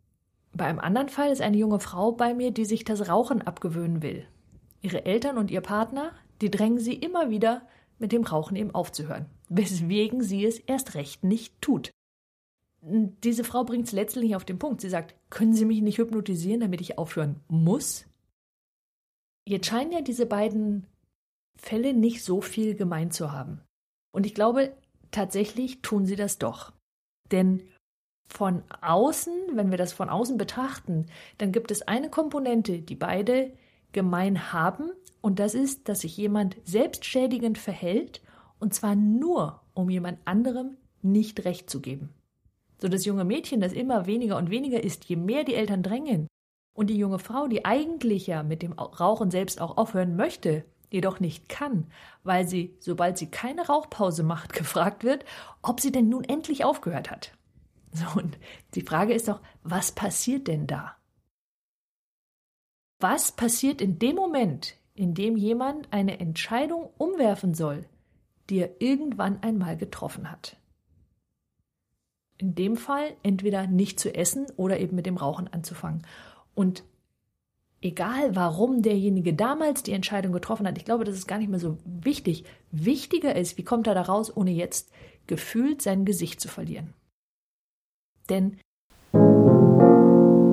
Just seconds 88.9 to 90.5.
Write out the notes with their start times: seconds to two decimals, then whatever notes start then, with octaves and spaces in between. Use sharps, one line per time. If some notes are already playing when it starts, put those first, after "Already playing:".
89.14 A2 E3 G#3 C#4
89.46 C3 F3 A3
89.78 F3 A#3 C#4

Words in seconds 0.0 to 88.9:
Bei einem anderen Fall ist eine junge Frau bei mir, die sich das Rauchen abgewöhnen will. Ihre Eltern und ihr Partner, die drängen sie immer wieder, mit dem Rauchen eben aufzuhören, weswegen sie es erst recht nicht tut. Diese Frau bringt es letztlich auf den Punkt. Sie sagt, können Sie mich nicht hypnotisieren, damit ich aufhören muss? Jetzt scheinen ja diese beiden Fälle nicht so viel gemein zu haben. Und ich glaube, tatsächlich tun sie das doch. Denn von außen, wenn wir das von außen betrachten, dann gibt es eine Komponente, die beide gemein haben, und das ist, dass sich jemand selbstschädigend verhält, und zwar nur, um jemand anderem nicht recht zu geben. So das junge Mädchen, das immer weniger und weniger ist, je mehr die Eltern drängen, und die junge Frau, die eigentlich ja mit dem Rauchen selbst auch aufhören möchte, jedoch nicht kann, weil sie, sobald sie keine Rauchpause macht, gefragt wird, ob sie denn nun endlich aufgehört hat. So, und die Frage ist doch, was passiert denn da? Was passiert in dem Moment, in dem jemand eine Entscheidung umwerfen soll, die er irgendwann einmal getroffen hat? In dem Fall entweder nicht zu essen oder eben mit dem Rauchen anzufangen. Und egal warum derjenige damals die Entscheidung getroffen hat, ich glaube, das ist gar nicht mehr so wichtig. Wichtiger ist, wie kommt er da raus, ohne jetzt gefühlt sein Gesicht zu verlieren. Denn